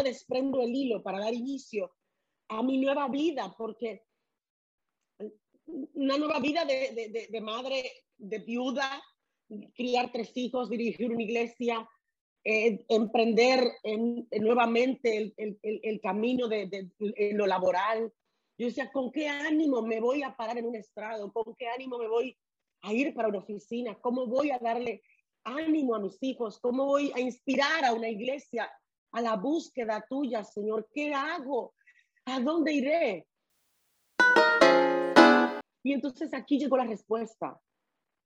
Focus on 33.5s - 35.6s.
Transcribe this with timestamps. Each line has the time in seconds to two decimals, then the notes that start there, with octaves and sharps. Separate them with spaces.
34.20 B4
34.36 A#4 D#5
34.61 F3 C#4 G#4 E5
35.16 B3 D4 E4 G#4 C5